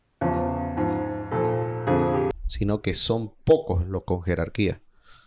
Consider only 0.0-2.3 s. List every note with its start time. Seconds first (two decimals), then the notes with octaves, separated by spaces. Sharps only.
0.21 E2 C#3 F3
0.77 G#2 F3
1.31 A#2 F3 A4
1.87 F2 D3 F3 G#4
2.14 G4